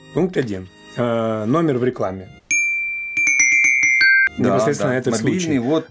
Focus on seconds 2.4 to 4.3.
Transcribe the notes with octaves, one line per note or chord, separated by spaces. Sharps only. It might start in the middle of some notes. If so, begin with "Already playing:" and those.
D7
D7
C#7
C7
D7
C#7
C7
G6